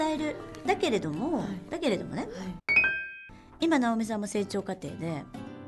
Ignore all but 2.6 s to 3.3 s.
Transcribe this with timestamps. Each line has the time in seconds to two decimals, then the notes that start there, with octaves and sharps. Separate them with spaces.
2.69 C#7
2.76 D#7
2.84 G6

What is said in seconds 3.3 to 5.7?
今直美さんも成長過程で